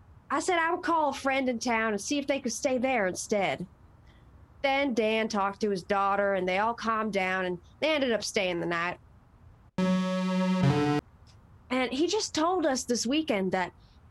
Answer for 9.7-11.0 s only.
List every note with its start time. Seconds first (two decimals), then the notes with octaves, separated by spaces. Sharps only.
9.78 F#3
10.63 C#3
10.70 D3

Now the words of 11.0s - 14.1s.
And he just told us this weekend that